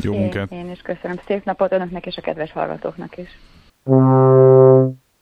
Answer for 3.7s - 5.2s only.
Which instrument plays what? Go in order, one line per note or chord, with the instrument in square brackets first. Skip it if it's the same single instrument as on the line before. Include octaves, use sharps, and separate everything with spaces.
[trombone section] C3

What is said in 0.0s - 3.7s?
Jó munkát! Én, én is köszönöm, szép napot önöknek és a kedves hallgatóknak is!